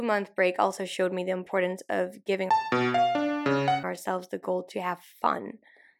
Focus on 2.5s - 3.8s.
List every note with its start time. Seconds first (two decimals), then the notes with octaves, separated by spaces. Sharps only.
2.51 A5
2.72 B2
2.94 F5
3.15 D4
3.46 C#3
3.68 F#5